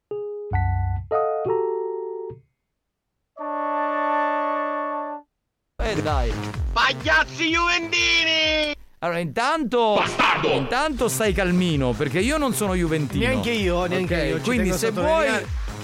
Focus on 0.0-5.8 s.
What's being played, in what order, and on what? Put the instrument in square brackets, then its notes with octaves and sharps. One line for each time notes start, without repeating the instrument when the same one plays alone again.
[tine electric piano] G#4
C2 F#2 F#5 A5 B6
A4 D#5 F5 F#5 D#6
F#4 G4 A4 A#5
[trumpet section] D4 C#5 D#5 A5 C#6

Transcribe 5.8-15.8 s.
E dai. Pagliazzi Juventini. Allora, intanto. Intanto stai calmino, perché io non sono Juventino. Neanche io, neanche Ok, io, ci Quindi se vuoi.